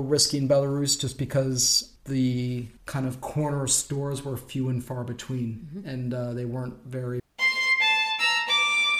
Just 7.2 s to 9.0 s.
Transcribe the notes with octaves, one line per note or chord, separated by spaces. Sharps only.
C6 C7
A5
A#5 E6
D6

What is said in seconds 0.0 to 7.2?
risky in Belarus just because the kind of corner stores were few and far between and uh, they weren't very